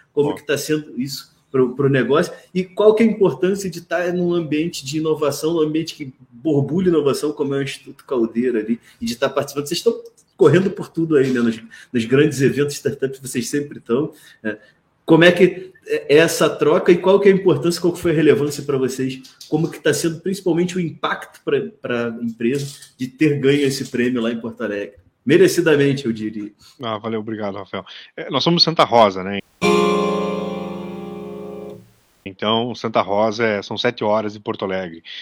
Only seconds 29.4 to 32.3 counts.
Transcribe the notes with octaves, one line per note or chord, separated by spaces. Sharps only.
F2 C#3 G3 D4 F4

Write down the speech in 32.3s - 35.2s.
Então, Santa Rosa é, são sete horas de Porto Alegre.